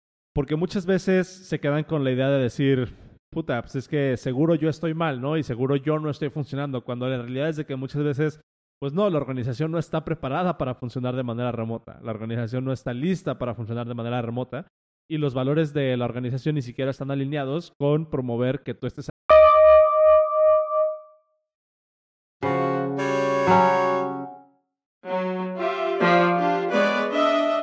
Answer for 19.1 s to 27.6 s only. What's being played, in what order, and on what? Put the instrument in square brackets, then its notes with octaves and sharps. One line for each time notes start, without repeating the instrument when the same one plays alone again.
[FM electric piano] D#5 D6
[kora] C#3 [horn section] F3 F#4
[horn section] G3 F#4 C#5
[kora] F#3 C#4
[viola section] F#3
F4 G4 E5
F3 D5
D4 F4 G4
G#3 B3 B4 C#5 D5
D4 D#5 E5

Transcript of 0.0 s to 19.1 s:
porque muchas veces se quedan con la idea de decir, puta, pues es que seguro yo estoy mal, ¿no? Y seguro yo no estoy funcionando, cuando la realidad es de que muchas veces, pues no, la organización no está preparada para funcionar de manera remota, la organización no está lista para funcionar de manera remota y los valores de la organización ni siquiera están alineados con promover que tú estés